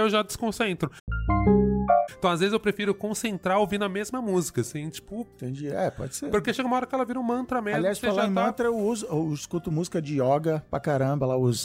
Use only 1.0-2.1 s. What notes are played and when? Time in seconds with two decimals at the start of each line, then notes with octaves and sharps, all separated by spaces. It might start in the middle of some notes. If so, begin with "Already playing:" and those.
1.08 A1 F6
1.28 B1 G2 D#4 F5 C6 C7
1.45 C2 C3 G3 G#4 G#5
1.88 D5 D#5 F5 F#5 C#6 D6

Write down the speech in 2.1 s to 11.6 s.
Então às vezes eu prefiro concentrar ouvindo a mesma música, assim, tipo, Entendi, é, pode ser. porque chega uma hora que ela vira um mantra mesmo. Aliás, você falar já em tá- mantra, eu, uso, eu escuto música de yoga pra caramba, lá os...